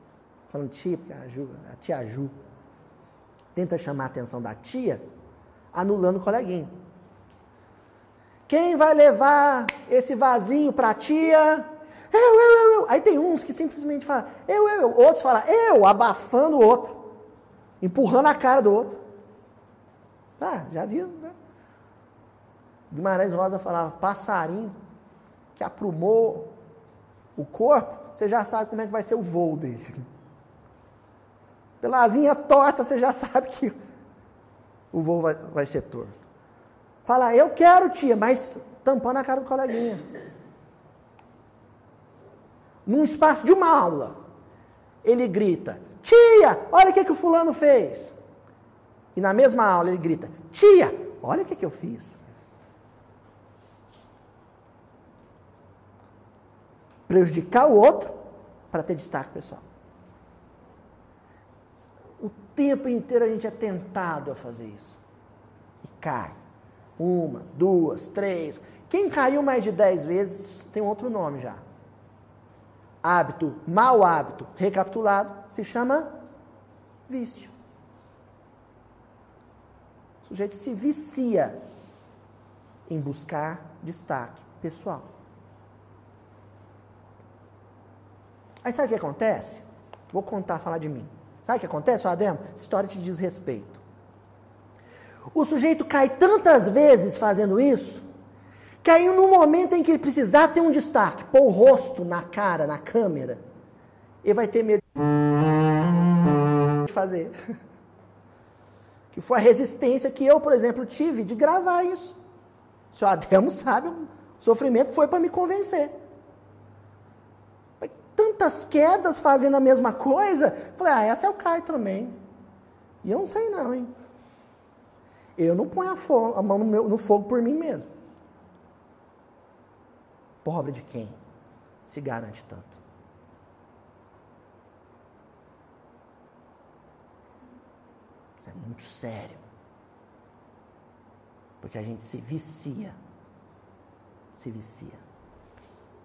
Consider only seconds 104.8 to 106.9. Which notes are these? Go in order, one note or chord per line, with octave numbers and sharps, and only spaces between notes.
D3
D#3
F3
D3